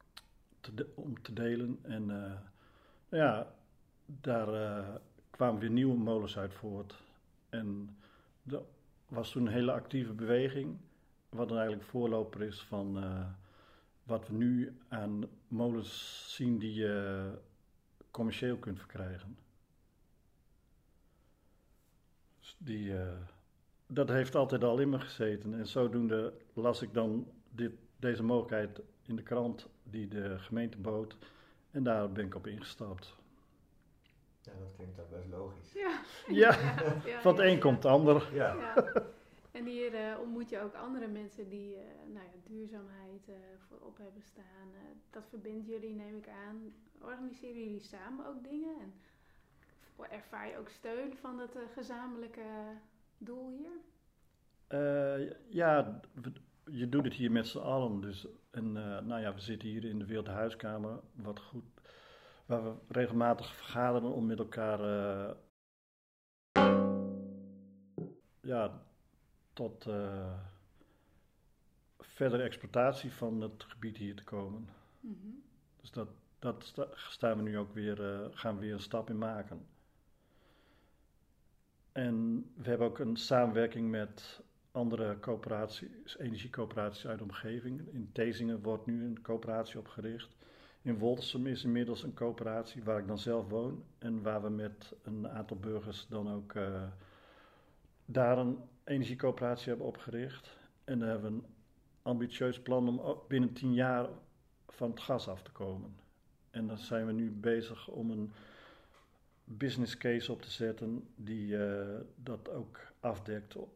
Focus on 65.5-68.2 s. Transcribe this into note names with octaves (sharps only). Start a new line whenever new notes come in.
G2 C4 C#4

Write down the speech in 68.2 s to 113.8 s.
ja, tot verdere exploitatie van het gebied hier te komen. Mm -hmm. Dus dat, dat sta, staan we nu ook weer, gaan we weer een stap in maken. En we hebben ook een samenwerking met andere coöperaties, energiecoöperaties uit de omgeving. In Tezingen wordt nu een coöperatie opgericht. In Woltersum is inmiddels een coöperatie waar ik dan zelf woon en waar we met een aantal burgers dan ook uh, daar een energiecoöperatie hebben opgericht. En daar hebben we een ambitieus plan om binnen tien jaar van het gas af te komen. En dan zijn we nu bezig om een business case op te zetten die uh, dat ook afdekt